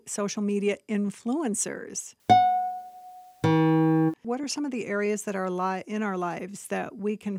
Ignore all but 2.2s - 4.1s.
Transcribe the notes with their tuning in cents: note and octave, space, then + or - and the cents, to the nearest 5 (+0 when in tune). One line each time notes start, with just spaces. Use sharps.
F#5 -20
D#3 +45